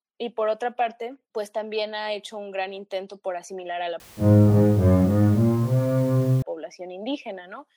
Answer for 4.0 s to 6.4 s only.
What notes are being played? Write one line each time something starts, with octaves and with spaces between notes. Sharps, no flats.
G#2
G#2
F#2
G#2
A#2
C3